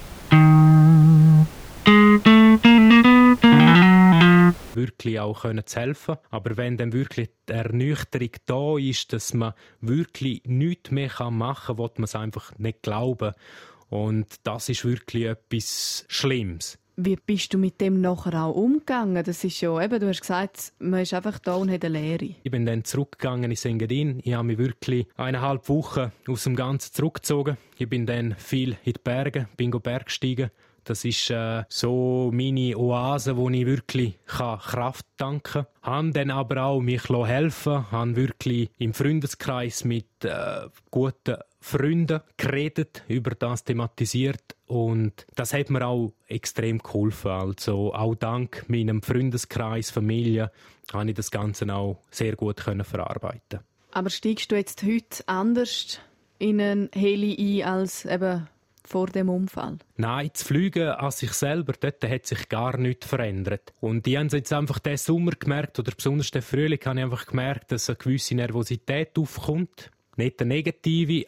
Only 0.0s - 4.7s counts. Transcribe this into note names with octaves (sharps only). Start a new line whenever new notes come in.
D#3
G#3
A3
A#3
A3
A#3
B3
A#3
D3
D#3
E3
F3
F#3
E3
F3